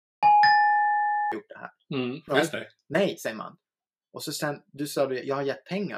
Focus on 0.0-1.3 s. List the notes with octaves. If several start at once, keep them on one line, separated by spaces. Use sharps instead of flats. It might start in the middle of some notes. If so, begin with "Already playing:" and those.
G#5
A6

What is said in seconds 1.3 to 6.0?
gjort det här? Mm, just det. Nej, säger man. Och så sen, du sa du, jag har gett pengar.